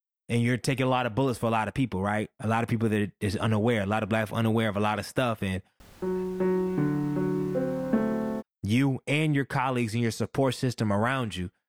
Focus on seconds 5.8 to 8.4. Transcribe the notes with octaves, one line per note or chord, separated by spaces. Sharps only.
F#3
F#3
D3
F#3
C4
A3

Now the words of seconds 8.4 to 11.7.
you and your colleagues and your support system around you,